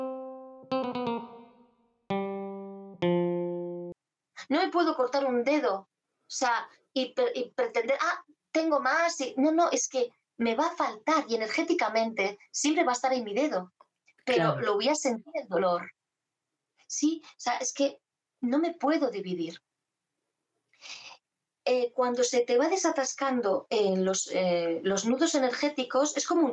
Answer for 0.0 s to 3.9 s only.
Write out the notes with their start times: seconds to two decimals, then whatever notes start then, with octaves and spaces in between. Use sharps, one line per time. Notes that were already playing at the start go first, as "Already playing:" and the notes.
Already playing: C4
0.72 C4
0.84 B3
0.95 B3
1.07 A#3
2.10 G3
3.02 F3